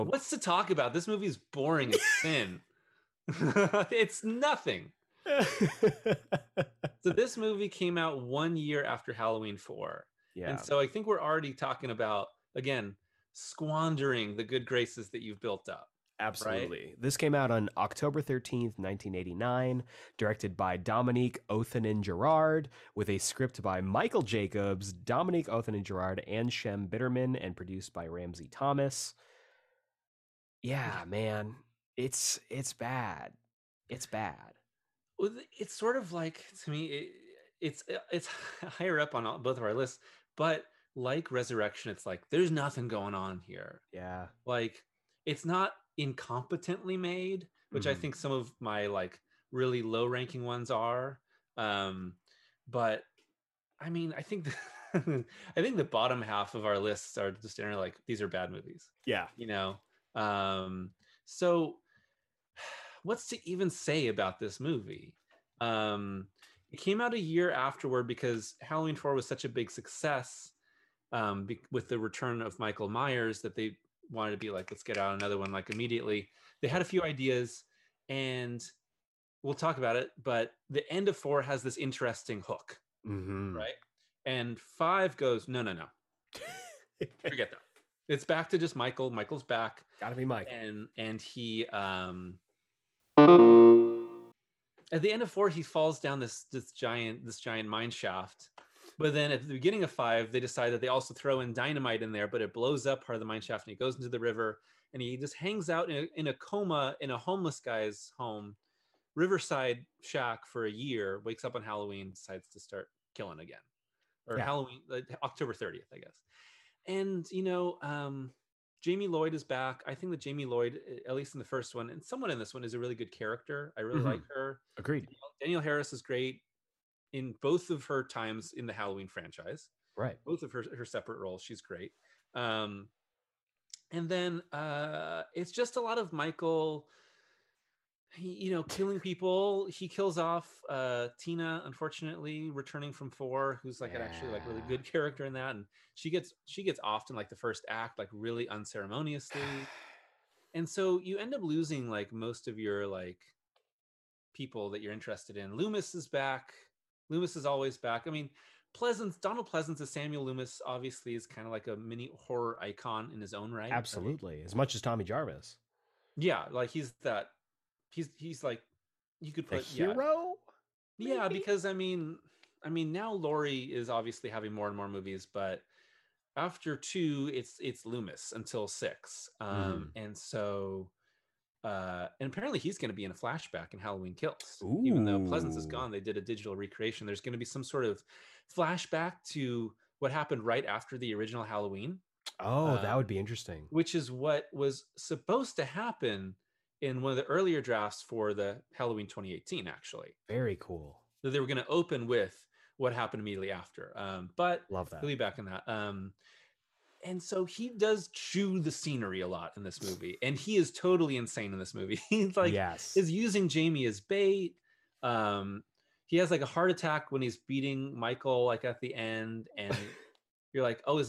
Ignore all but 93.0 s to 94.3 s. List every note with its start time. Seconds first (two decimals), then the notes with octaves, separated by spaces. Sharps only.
93.17 D3
93.28 F3
93.38 A#2